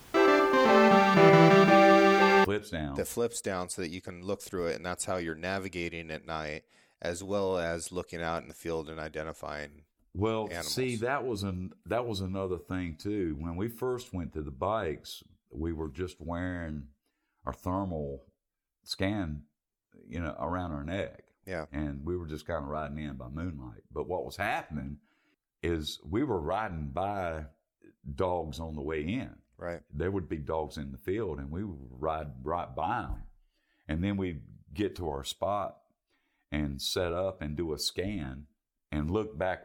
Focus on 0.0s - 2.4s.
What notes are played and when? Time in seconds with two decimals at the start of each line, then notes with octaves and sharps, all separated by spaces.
0.14 E4 G4 C5 A5
0.28 D4
0.53 C4
0.65 A3 C4 G4 D5 A5
0.91 G3
1.16 E3 G4 D5 G5
1.33 E3
1.50 G3
1.67 G3 E4 G4 D5 G5
2.18 G4 C5 A5